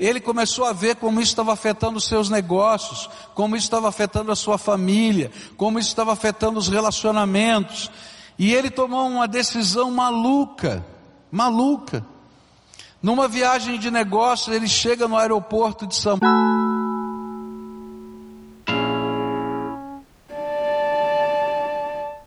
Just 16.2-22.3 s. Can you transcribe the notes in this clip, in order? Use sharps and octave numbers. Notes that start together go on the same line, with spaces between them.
A3 F#4 G#5 B5 E6
A#1 C#4 E4 G#4 F5
D5 A5